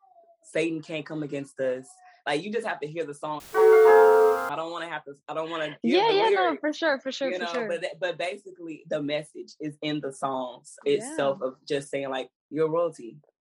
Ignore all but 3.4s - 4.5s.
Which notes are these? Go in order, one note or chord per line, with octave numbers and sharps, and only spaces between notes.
F#3 F#4 A4
F5
A#3 C4 G#4